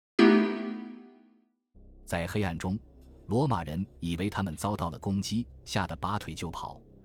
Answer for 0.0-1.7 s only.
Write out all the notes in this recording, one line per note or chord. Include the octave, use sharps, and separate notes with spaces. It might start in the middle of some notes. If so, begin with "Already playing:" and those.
A3 B3 D#4 E4 G4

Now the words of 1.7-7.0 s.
在黑暗中，罗马人以为他们遭到了攻击，吓得拔腿就跑。